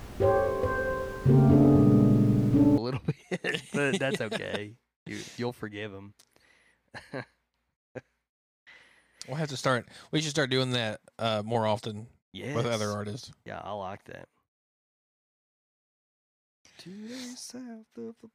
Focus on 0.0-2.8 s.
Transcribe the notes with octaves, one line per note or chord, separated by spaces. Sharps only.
G4 A4 C5 C#5
C5
C#3 A3 A#3 C4 G4 A#4
B3 D4 G#4 A4
A#2 G3 G#3
C#4 D4 A4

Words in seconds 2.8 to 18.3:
little bit, but that's okay. You, you'll forgive them. We'll have to start. We should start doing that uh, more often yes. with other artists. Yeah, I like that. Two days south of the